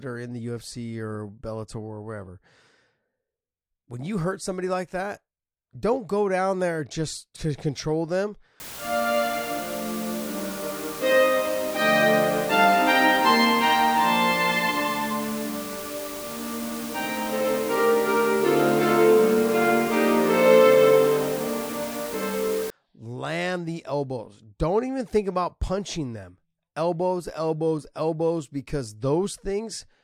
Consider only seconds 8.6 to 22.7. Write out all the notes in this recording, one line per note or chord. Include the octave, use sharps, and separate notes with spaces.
D#3 A#3 D4 D5 F5
F3 A3 D4
D#3 G3 D4
G3 C4 D#4 C5 D#5
D3 F3 A3 D4 D#5 G5
G3 C4 D#4 F5 A5
G5 A#5
D#3 A#3 D#4 A5 C6
G5 A#5
F3 A#3 D4 A5 C6
D3 A3 D4
G3 D4
D#3 A#3 D4
D3 A3 C4 D#4 G5 A#5
A4 C5
D#3 A3 D4 G4 A#4
G4 A#4
D3 A3 C4 D#4 F4 A4
F4 A4
D3 G3 A#3
F4
F3 A#3 D4 D#4 G4
A4 C5
D3 G3 C4 D#4
D#3 A#3 D4
G3 C4 D#4 A4 C5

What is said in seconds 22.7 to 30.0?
Land the elbows. Don't even think about punching them. Elbows, elbows, elbows, because those things